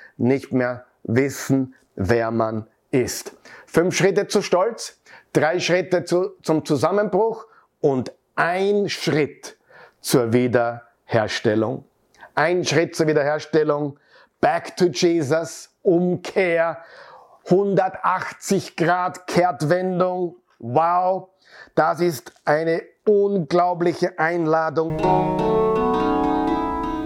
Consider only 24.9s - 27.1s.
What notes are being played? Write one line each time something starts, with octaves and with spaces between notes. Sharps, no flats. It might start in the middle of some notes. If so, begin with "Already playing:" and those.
Already playing: D#3
F#3 G#3
A3
B3
D#4
C#4
D#4
E4
D#4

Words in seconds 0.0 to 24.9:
Nicht mehr wissen, wer man ist. Fünf Schritte zu Stolz, drei Schritte zu, zum Zusammenbruch und ein Schritt zur Wiederherstellung. Ein Schritt zur Wiederherstellung. Back to Jesus. Umkehr. 180 Grad Kehrtwendung. Wow. Das ist eine unglaubliche Einladung.